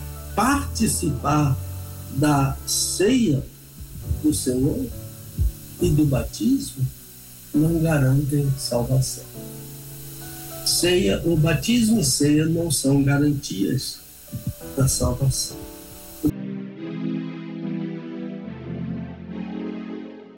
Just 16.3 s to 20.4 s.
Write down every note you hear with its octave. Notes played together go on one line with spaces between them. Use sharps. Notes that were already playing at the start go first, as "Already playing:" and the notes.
Already playing: C3 D#3 G3
E3 G#3 C4 E4 G#4
E3 G3 B3 E4
E2 C3 F3 A3
F#3 A3 C4 D#4 G#4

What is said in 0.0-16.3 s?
participar da ceia do Senhor e do batismo não garantem salvação. Ceia, o batismo e ceia não são garantias da salvação. Por